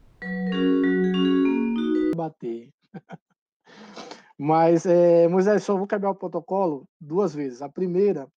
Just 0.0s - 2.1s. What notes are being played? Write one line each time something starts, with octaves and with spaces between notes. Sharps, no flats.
F#3 B4
A#4
C#4 F#4 G#4
F#3 F#4
G#4
C#4 F#4
G#4
A#3
D#4 F#4
B4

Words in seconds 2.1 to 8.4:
bater. Mas, é, Moisés, só vou quebrar o protocolo duas vezes. A primeira